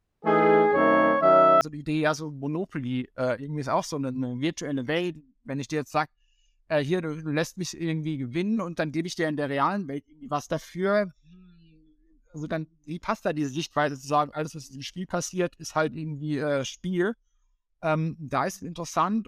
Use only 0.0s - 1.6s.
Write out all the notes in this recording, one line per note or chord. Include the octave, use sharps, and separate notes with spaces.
E3 A3 D#4 G#4
F#2 D#3 A3 C4 D#4 C#5
D#3 F#3 C#4 E5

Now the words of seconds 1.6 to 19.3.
so die Idee, ja, so Monopoly, äh, irgendwie ist auch so eine, eine virtuelle Welt. Wenn ich dir jetzt sag, äh, hier, du, du lässt mich irgendwie gewinnen und dann gebe ich dir in der realen Welt irgendwie was dafür. Also dann, wie passt da diese Sichtweise zu sagen, alles, was im Spiel passiert, ist halt irgendwie äh, Spiel. Ähm, da ist es interessant